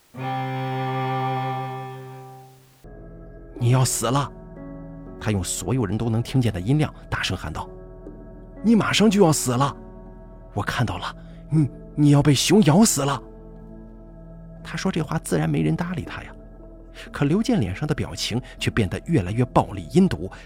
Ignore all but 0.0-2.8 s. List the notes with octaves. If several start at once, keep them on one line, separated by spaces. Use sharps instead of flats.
C3 G3